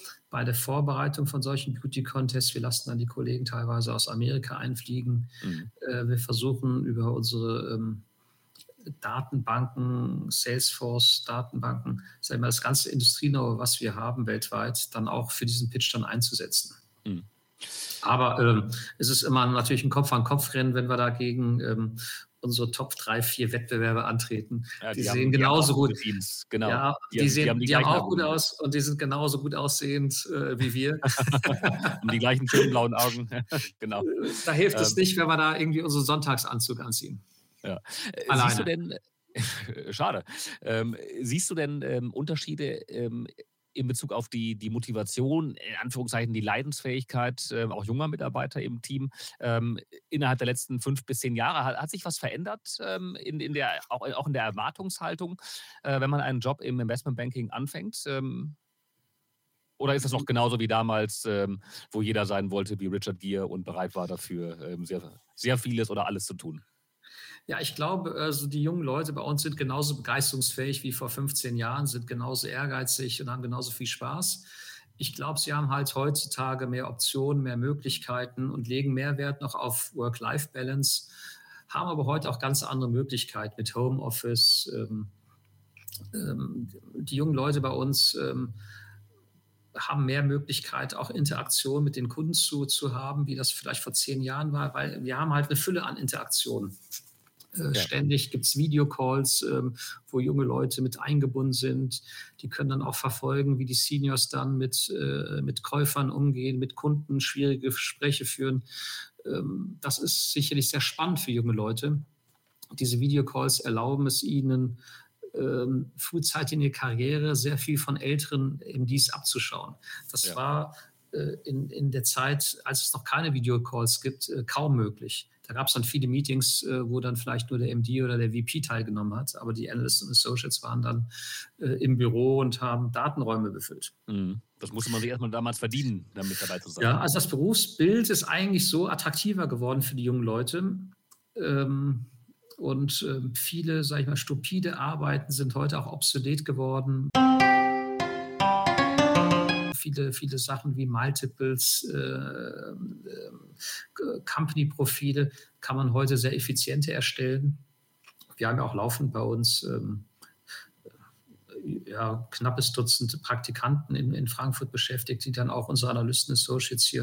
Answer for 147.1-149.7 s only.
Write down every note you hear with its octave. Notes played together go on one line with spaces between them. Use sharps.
C4
G4
F4
G3
F4
C#4
D4
F3
F3
G#5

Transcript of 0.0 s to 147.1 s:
bei der Vorbereitung von solchen Beauty-Contests. Wir lassen dann die Kollegen teilweise aus Amerika einfliegen. Mhm. Äh, wir versuchen über unsere ähm, Datenbanken, Salesforce-Datenbanken, sagen wir, das ganze Industrie-Know, was wir haben weltweit, dann auch für diesen Pitch dann einzusetzen. Mhm. Aber ähm, es ist immer natürlich ein Kopf-an-Kopf-Rennen, wenn wir dagegen ähm, unsere Top 3, 4 Wettbewerbe antreten. Ja, die, die, sehen haben, genauso gut. Teams. Genau. Ja, die, die, sehen, die, haben, die haben auch gut aus und die sind genauso gut aussehend äh, wie wir. haben die gleichen schönen blauen Augen. genau. Da hilft ähm, es nicht, wenn wir da irgendwie unseren Sonntagsanzug anziehen. Ja. Alleine. Siehst du denn, Schade. Ähm, siehst du denn ähm, Unterschiede ähm, in Bezug auf die, die Motivation, in Anführungszeichen die Leidensfähigkeit äh, auch junger Mitarbeiter im Team ähm, innerhalb der letzten fünf bis zehn Jahre? Hat, hat sich was verändert ähm, in, in der, auch, auch in der Erwartungshaltung, äh, wenn man einen Job im Investmentbanking anfängt? Ähm, oder ist das noch genauso wie damals, ähm, wo jeder sein wollte wie Richard Gere und bereit war dafür, ähm, sehr, sehr vieles oder alles zu tun? Ja, ich glaube, also die jungen Leute bei uns sind genauso begeisterungsfähig wie vor 15 Jahren, sind genauso ehrgeizig und haben genauso viel Spaß. Ich glaube, sie haben halt heutzutage mehr Optionen, mehr Möglichkeiten und legen mehr Wert noch auf Work-Life-Balance, haben aber heute auch ganz andere Möglichkeiten mit Homeoffice. Ähm, ähm, die jungen Leute bei uns ähm, haben mehr Möglichkeit, auch Interaktion mit den Kunden zu, zu haben, wie das vielleicht vor zehn Jahren war, weil wir haben halt eine Fülle an Interaktionen. Äh, ja. Ständig gibt es Videocalls, ähm, wo junge Leute mit eingebunden sind. Die können dann auch verfolgen, wie die Seniors dann mit, äh, mit Käufern umgehen, mit Kunden schwierige Gespräche führen. Ähm, das ist sicherlich sehr spannend für junge Leute. Diese Videocalls erlauben es ihnen, ähm, frühzeitig in der Karriere sehr viel von Älteren im Dies abzuschauen. Das ja. war äh, in, in der Zeit, als es noch keine Videocalls gibt, kaum möglich. Da gab es dann viele Meetings, äh, wo dann vielleicht nur der MD oder der VP teilgenommen hat, aber die Analysts und Associates waren dann äh, im Büro und haben Datenräume befüllt. Mhm. Das musste man sich erstmal damals verdienen, damit dabei zu sein. Ja, also das Berufsbild ist eigentlich so attraktiver geworden für die jungen Leute. Ähm, und äh, viele, sage ich mal, stupide Arbeiten sind heute auch obsolet geworden.